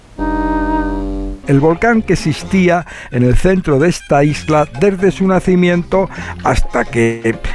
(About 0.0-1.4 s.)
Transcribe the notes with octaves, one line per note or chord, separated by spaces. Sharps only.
F1 G2 D#4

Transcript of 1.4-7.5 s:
El volcán que existía en el centro de esta isla desde su nacimiento hasta que